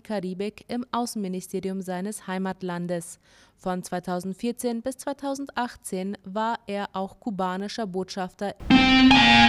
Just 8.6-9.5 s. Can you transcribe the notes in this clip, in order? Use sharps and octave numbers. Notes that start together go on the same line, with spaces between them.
C4
A#3 G#5